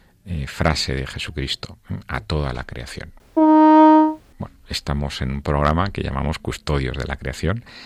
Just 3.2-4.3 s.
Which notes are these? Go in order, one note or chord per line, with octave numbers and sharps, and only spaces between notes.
D#4